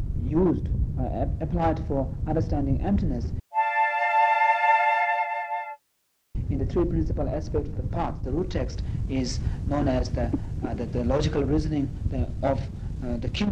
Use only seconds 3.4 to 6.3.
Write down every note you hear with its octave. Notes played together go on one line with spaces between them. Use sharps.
D5 F5 A5